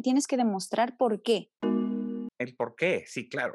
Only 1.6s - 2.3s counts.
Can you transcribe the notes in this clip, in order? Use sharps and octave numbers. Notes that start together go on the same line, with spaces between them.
G#3 B3 D#4 F#4 A#4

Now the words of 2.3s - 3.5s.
El por qué, sí, claro.